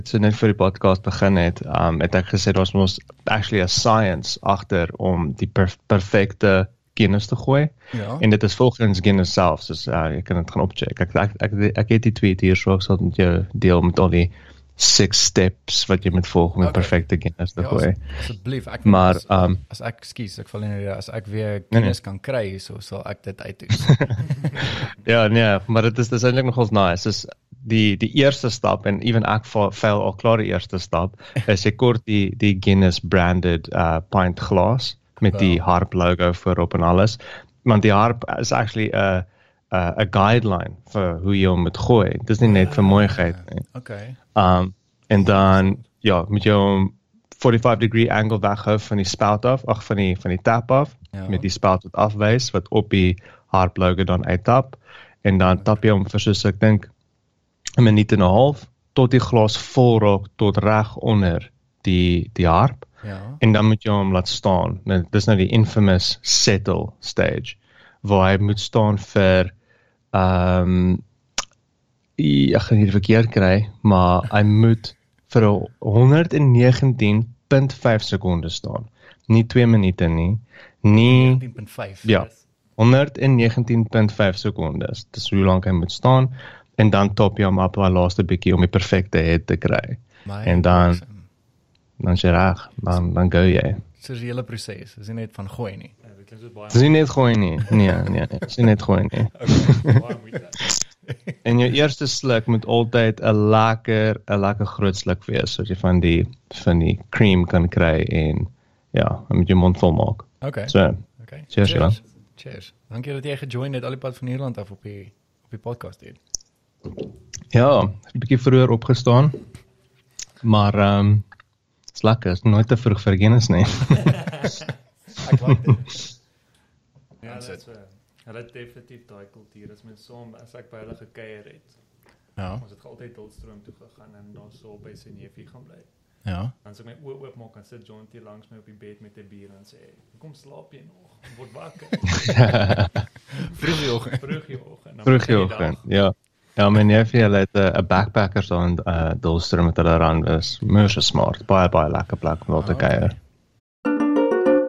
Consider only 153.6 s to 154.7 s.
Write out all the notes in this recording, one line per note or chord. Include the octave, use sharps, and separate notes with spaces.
D4 B4
D4
A#4 C5
F#4
D4 C5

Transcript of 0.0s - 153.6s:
het so net vir die podcast begin het, um het ek gesê daar's mos actually a science agter om die perf perfekte Guinness te gooi. Ja. En dit is volgens Guinness self, so uh, jy kan dit gaan opcheck. Ek ek ek, ek, ek het die tweet hier so ek sal met jou deel met al die six steps wat jy moet volg om 'n Okay. perfekte Guinness te Ja, gooi. as- asseblief ek Maar, as, um, as ek skuis ek val in hierdie as ek weer nee. kennis kan kry so sal ek dit uitdoen. Ja, nee, maar dit is dis eintlik nogals nice. Dis die die eerste stap en ewen ek fa- fail al klaar die eerste stap is jy kort die die Guinness branded uh pint glas met die Wow. harp logo voorop en alles. Want die harp is actually 'n 'n guideline vir hoe jy hom moet gooi. Dis nie net vir mooiheid nie. okay. Um en dan ja, moet jy hom 45 degree angle weghou van die spout af, ag van die van die tap af Ja. met die spout wat afwys wat op die harp logo dan uittap en dan tap jy hom vir soos ek dink 'n minuut en 'n half tot die glas vol raak tot reg onder die die harp Ja. en dan moet jy hom laat staan. Nou dis nou die infamous settle stage waar hy moet staan vir ehm um, ek gaan hier verkeerd kry, maar hy moet vir 119.5 sekondes staan. Nie 2 minute nie. Nie 10.5. ja, 119.5 sekondes. Dis hoe lank hy moet staan en dan top jy hom op daai laaste bietjie om die perfekte head te kry. My En dan- awesome. Dan jy reg, dan dan go jy. So is die hele proses. Dis nie net van gooi nie. Ja, dit klink so baie. Dis nie net gooi nie. Nee, nee, nee, dis nie net gooi nie. Okay, baie moeite. En jou eerste sluk moet altyd 'n lekker 'n lekker groot sluk wees sodat jy van die van die cream kan kry en ja, moet jy mond vol maak. Okay. So, okay. cheers, Johan. Cheers. Dankie dat jy gejoin het al die pad van Ierland af op die op die podcast hier. ja, 'n bietjie vroeër opgestaan. Maar ehm um, is lekker, is nooit te vroeg vir Guinness nie. Ek like dit. Ja, dit is. Hulle het definitief daai kultuur as mens saam as ek by hulle gekuier het. Ja. Ons het altyd Dolstroom toe gegaan en daar so by sy neefie gaan bly. Ja. Dan ek my oë oop maak en sit John hier langs my op die bed met 'n bier en sê, "Kom slaap jy nog? Word wakker." Vroeg die oggend. Vroeg die oggend. dan Vroeg begin die die oggend. dag. Ja. Ja, my neefie hulle het 'n 'n backpackers daar in uh Dolstrom met hulle ran is. Mos smart. Baie baie lekker plek om daar te Ah, okay. kuier.